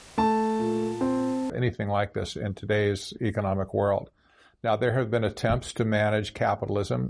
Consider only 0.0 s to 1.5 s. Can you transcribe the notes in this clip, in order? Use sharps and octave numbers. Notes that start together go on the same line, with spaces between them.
A3 A5
A#2
C4